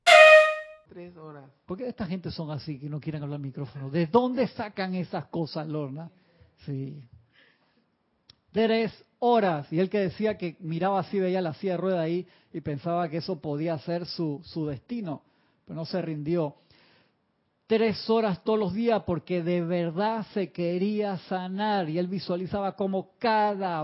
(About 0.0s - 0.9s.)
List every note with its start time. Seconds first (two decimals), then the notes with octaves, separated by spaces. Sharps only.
0.07 F5
0.12 D#5